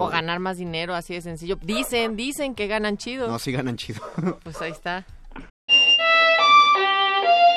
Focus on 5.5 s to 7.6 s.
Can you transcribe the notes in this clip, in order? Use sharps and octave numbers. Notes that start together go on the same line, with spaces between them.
F7
E5
D6
G4
F5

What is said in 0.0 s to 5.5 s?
O ganar más dinero, así de sencillo. Dicen, dicen que ganan chido. No, sí ganan chido. Pues ahí está.